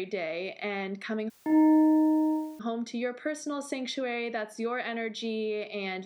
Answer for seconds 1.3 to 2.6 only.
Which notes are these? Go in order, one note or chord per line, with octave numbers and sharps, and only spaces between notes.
D#4